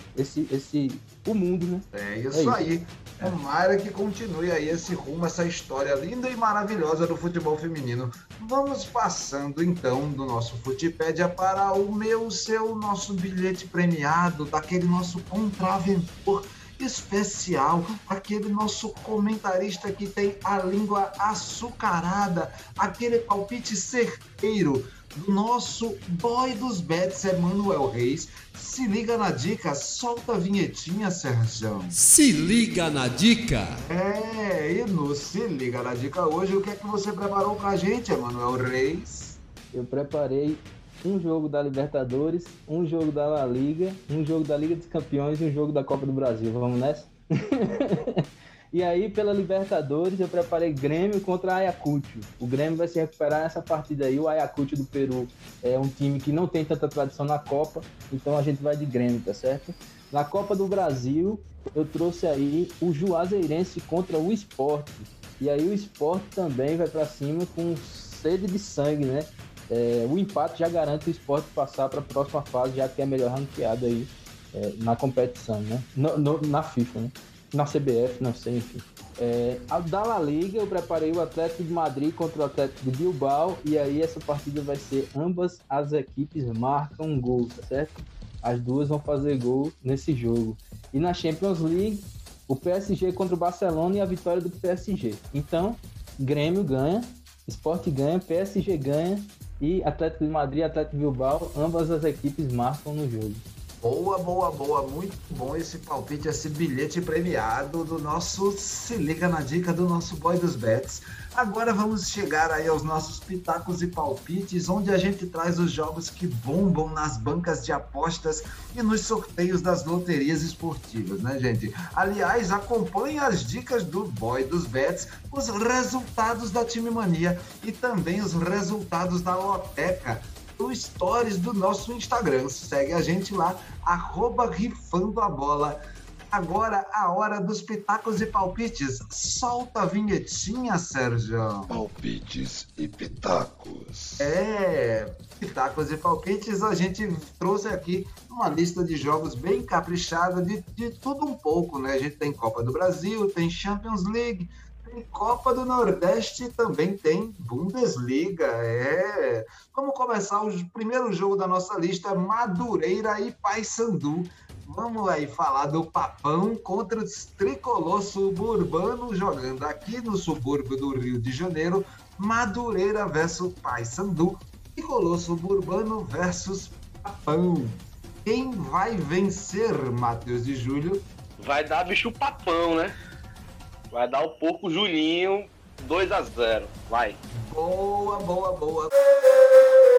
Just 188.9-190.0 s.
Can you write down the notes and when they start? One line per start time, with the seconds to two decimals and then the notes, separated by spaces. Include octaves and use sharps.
188.92 C#5
189.22 C5
189.52 C5
189.82 B4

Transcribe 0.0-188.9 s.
esse, esse, o mundo, né. É isso, é isso. aí. Tomara que continue aí esse rumo, essa história linda e maravilhosa do futebol feminino. Vamos passando então do nosso Futipédia para o meu, seu, nosso bilhete premiado, daquele nosso contraventor especial, aquele nosso comentarista que tem a língua açucarada, aquele palpite certeiro do nosso boy dos bets, Emanuel Reis. Se liga na dica, solta a vinhetinha, Sérgio. Se liga na dica! É, e no Se liga na dica hoje, o que é que você preparou pra gente, Emanuel Reis? Eu preparei um jogo da Libertadores, um jogo da La Liga, um jogo da Liga dos Campeões e um jogo da Copa do Brasil. Vamos nessa? e aí, pela Libertadores, eu preparei Grêmio contra Ayacucho. O Grêmio vai se recuperar nessa partida aí. O Ayacucho do Peru é um time que não tem tanta tradição na Copa, então a gente vai de Grêmio, tá certo? Na Copa do Brasil, eu trouxe aí o Juazeirense contra o Esporte. E aí o Esporte também vai para cima com sede de sangue, né? É, o empate já garante o esporte passar para a próxima fase, já que é melhor ranqueado aí é, na competição, né? No, no, na FIFA, né? Na CBF, não sei, enfim. É, a da La Liga, eu preparei o Atlético de Madrid contra o Atlético de Bilbao, e aí essa partida vai ser ambas as equipes marcam um gol, tá certo? As duas vão fazer gol nesse jogo. E na Champions League, o PSG contra o Barcelona e a vitória do PSG. Então, Grêmio ganha, Sport ganha, PSG ganha e Atlético de Madrid e Atlético Bilbao, ambas as equipes marcam no jogo. Boa, boa, boa. Muito bom esse palpite, esse bilhete premiado do nosso Se Liga na Dica do nosso Boy dos Bets. Agora vamos chegar aí aos nossos pitacos e palpites, onde a gente traz os jogos que bombam nas bancas de apostas e nos sorteios das loterias esportivas, né, gente? Aliás, acompanhe as dicas do Boy dos Bets, os resultados da Time Mania e também os resultados da Loteca no stories do nosso Instagram. Segue a gente lá, arroba rifando a bola. Agora a hora dos pitacos e palpites. Solta a vinhetinha, Sérgio. Palpites e pitacos. É, pitacos e palpites, a gente trouxe aqui uma lista de jogos bem caprichada, de, de tudo um pouco, né? A gente tem Copa do Brasil, tem Champions League, tem Copa do Nordeste também tem Bundesliga. É. Vamos começar o primeiro jogo da nossa lista: Madureira e Paysandu. Vamos aí falar do Papão contra o tricolor suburbano jogando aqui no subúrbio do Rio de Janeiro. Madureira versus Paysandu. Tricolor suburbano versus Papão. Quem vai vencer, Matheus de Júlio? Vai dar bicho papão, né? Vai dar o porco Julinho 2 a 0 Vai. Boa, boa, boa.